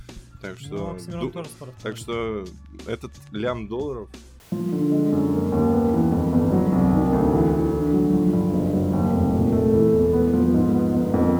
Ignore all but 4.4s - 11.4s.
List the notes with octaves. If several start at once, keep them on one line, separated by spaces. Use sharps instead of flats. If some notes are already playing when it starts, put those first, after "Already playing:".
F3
D3
G#3
F#2
A#3
D#2
B3
E3
F2
G1
F#3
C2
D#3
D2
E3
E3
D3
F#3
F3
G2
F#1
F#3
D#2
F1
A#2
A3
E3
E1
B3
F3
G#2
B3
G1
F2